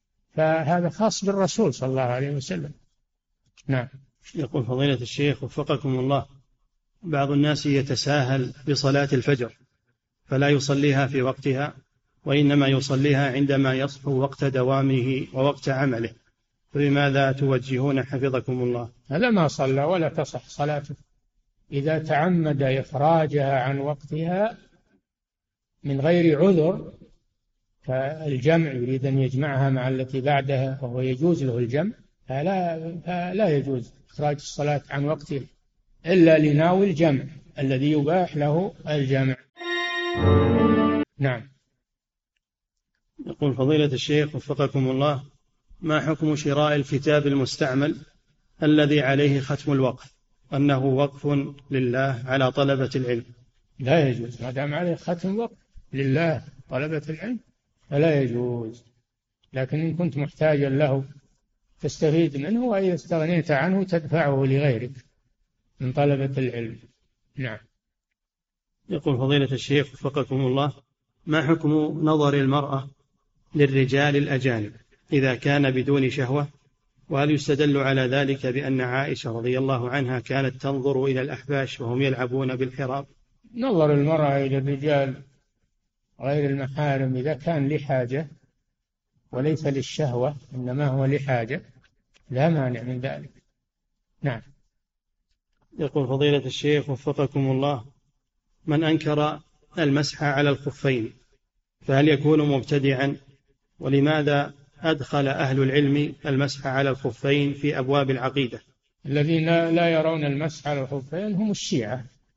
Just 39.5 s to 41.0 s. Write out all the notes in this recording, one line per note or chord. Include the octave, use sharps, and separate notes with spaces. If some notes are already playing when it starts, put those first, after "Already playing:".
F4 A#6
F#2 A#2 D3
A3 D4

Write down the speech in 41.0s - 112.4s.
نعم. يقول فضيلة الشيخ وفقكم الله ما حكم شراء الكتاب المستعمل؟ الذي عليه ختم الوقف أنه وقف لله على طلبة العلم. لا يجوز. ما دام عليه ختم وقف لله طلبة العلم فلا يجوز. لكن إن كنت محتاجا له تستفيد منه وإذا استغنيت عنه تدفعه لغيرك من طلبة العلم. نعم. يقول فضيلة الشيخ وفقكم الله ما حكم نظر المرأة للرجال الأجانب إذا كان بدون شهوة؟ وهل يستدل على ذلك بأن عائشة رضي الله عنها كانت تنظر إلى الأحباش وهم يلعبون بالحراب؟ نظر المرأة إلى الرجال غير المحارم إذا كان لحاجة وليس للشهوة إنما هو لحاجة لا مانع من ذلك. نعم. يقول فضيلة الشيخ وفقكم الله من أنكر المسح على الخفين فهل يكون مبتدعا؟ ولماذا أدخل أهل العلم المسح على الخفين في أبواب العقيدة. الذين لا يرون المسح على الخفين هم الشيعة